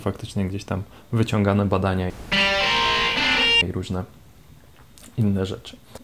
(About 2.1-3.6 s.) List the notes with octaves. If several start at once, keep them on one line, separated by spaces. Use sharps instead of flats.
G3
A#4 C5
C4 D4
A#4